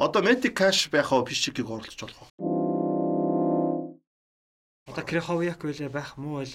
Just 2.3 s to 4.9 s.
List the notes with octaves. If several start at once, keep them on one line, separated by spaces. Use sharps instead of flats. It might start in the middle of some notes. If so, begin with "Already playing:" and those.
E3 G3 C4 D4 D#4 F4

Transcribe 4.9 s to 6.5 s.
Одоо Криховяк байлаа байх муу байлаа.